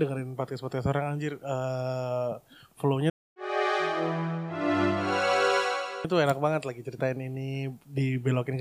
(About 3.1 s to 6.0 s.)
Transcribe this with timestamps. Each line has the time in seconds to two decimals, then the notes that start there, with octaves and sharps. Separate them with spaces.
3.36 F#4 G#4 D5 D#5 G5
3.78 E3
4.46 G2 D4 F4 E5
4.93 G4 B4 C#5 F#5 E6 F6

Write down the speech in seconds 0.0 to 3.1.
dengerin podcast podcast orang anjir, eh flownya